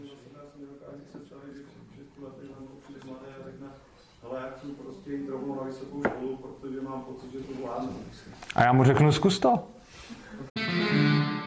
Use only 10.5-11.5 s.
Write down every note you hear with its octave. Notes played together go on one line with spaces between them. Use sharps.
A3
F3
G#3
D3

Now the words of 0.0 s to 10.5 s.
Jít rovnou na vysokou školu, protože mám pocit, že to zvládnu. A já mu řeknu, zkus to.